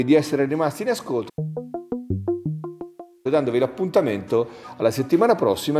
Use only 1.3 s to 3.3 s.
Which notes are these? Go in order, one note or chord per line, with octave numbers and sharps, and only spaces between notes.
D#3
B3
F4
B3
G2
F4
D#3
F4
F4
F4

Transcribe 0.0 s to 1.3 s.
di essere rimasti in ascolto